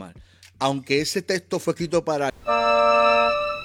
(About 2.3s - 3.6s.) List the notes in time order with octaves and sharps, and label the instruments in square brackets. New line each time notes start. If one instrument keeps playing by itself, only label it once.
[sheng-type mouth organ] A#3 [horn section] D5 [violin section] E6